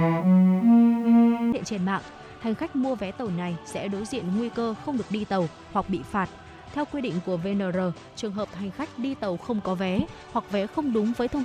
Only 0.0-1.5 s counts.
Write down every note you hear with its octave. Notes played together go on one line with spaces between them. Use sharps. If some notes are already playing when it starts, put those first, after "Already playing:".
Already playing: E3
F#3
A#3
A#3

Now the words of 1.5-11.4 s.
hiện trên mạng. Hành khách mua vé tàu này sẽ đối diện nguy cơ không được đi tàu hoặc bị phạt theo quy định của VNR, trường hợp hành khách đi tàu không có vé hoặc vé không đúng với thông